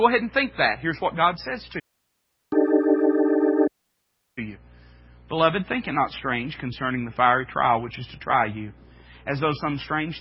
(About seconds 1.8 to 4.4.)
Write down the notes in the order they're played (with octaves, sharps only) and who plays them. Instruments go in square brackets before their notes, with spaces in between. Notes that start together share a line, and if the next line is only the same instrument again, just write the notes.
[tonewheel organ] D4 D#4 G4 A4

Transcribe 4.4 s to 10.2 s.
you. Beloved, think it not strange concerning the fiery trial which is to try you, as though some strange